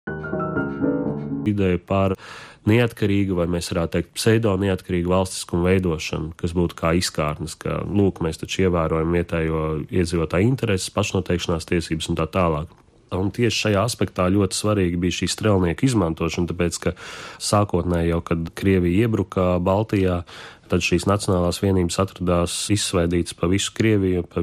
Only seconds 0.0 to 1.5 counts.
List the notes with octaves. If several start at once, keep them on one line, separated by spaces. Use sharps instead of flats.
D#2 F#6
F6
D#3 F#3
E6
C#2 F6
C#3 E3 A3 D4
D2
C#3